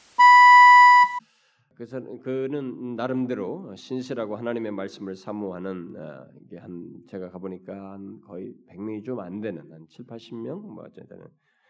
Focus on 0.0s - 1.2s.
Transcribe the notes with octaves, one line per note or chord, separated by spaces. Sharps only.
B5